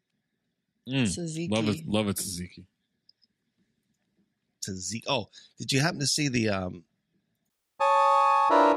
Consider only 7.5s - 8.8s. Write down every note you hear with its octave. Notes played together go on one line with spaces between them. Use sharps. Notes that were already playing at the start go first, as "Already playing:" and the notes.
C#5 G#5 A5 D#6
D4 E4 F4 A#4 B4 E5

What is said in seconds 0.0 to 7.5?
Mm. Tzatziki. Love it. Love it, Tzatziki. Tzatziki. Oh, did you happen to see the um